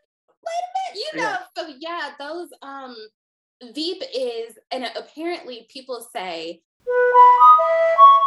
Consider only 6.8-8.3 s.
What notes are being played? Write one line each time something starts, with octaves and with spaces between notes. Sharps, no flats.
B4
B5
D#6
E5
C#6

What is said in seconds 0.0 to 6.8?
Wait a minute, you know. Yeah. So yeah, those um, Veep is, and apparently people say